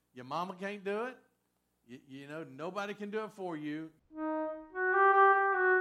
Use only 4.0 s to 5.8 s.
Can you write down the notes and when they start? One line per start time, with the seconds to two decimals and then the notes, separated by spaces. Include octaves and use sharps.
4.13 D#4
4.73 F#4
4.93 G4
5.13 G4
5.34 G4
5.54 F#4